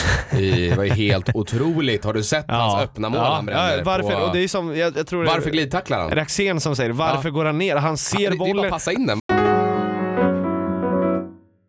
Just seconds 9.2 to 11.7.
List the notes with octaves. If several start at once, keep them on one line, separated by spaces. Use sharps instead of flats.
G#2 F#4
G#4
F#4
F#3
G#2
F#3
B3
F#2 C#4
F#3 E4
F#2
B3
F#3 C#4
E4